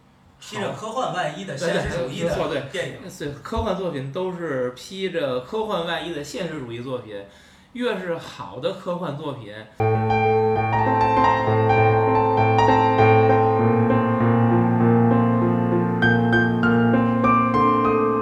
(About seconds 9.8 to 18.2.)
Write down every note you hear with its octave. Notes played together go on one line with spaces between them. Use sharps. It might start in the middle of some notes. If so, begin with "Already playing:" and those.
Already playing: A2 G5
A3
G5
A3
A2 G5
A#5
A5
C4
A5
C4 C6
A#5
A2
G5
A2
G5
C4
A5
A2 G5
A#5
C4 A5
A2 G5
C4 G5
A#2
C4
A#2
F3
A#2
C4
F3
F3
A#2 G6
F3 G6
A#2 F6
C4
C4 D6
D3 C6
A3 D#6